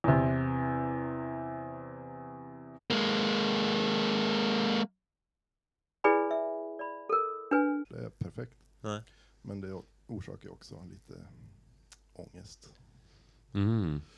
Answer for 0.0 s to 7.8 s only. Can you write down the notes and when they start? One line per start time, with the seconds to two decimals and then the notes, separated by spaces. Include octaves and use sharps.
0.04 E2 C3
2.90 G#3 A#3
6.04 E4 G#4 B4 D5 G#5 B5
6.31 E5
6.79 D5 B5
7.09 A4 A#4
7.51 D4 B4 G#5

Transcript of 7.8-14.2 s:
det är perfekt. Nej. Men det orsakar också lite ångest. Mm.